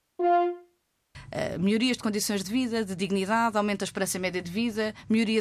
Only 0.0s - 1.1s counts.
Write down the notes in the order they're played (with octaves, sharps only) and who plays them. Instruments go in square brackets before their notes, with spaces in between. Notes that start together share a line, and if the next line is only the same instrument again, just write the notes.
[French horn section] F4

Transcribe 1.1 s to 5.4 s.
eh, melhorias de condições de vida, de dignidade, aumento da esperança média de vida, melhoria